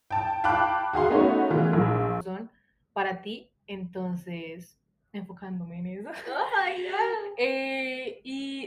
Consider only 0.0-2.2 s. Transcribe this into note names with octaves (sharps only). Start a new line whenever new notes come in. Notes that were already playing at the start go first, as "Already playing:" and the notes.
G5 A5
F5 G5 A5 B5 D6 F#6
F#4 G#4 F5 C6
A3 B3 C#4 D#4 F#4 C#5
E3 A3 F4
A#1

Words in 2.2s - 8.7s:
son para ti. Entonces, enfocándome en eso. oh my God. Eh, y